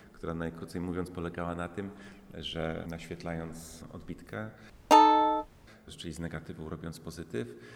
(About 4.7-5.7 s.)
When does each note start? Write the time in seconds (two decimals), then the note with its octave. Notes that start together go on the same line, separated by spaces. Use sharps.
4.91 D#4 A4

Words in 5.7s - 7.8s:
czyli z negatywu robiąc pozytyw,